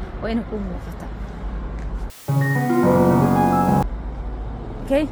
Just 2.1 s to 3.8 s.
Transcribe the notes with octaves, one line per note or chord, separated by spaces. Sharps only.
C#3
A#6
B3
F4
F#1
A#3
C#3
G#4
G#5
E6
C#2